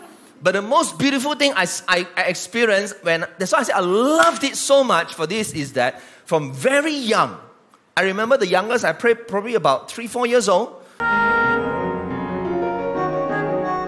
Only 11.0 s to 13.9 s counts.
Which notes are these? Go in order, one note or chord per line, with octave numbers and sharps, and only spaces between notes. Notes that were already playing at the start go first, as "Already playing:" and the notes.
Already playing: D#2 A#4
G#3
B3
C#3
F2
F#3
F2
C#3
F#3
F4
A#4
C#4
D#3 F#4
C#4
D#3 G#4
F#3
F#4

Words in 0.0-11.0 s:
But the most beautiful thing I, I, I experienced when, that's why I said I loved it so much for this is that from very young, I remember the youngest I prayed probably about three, four years old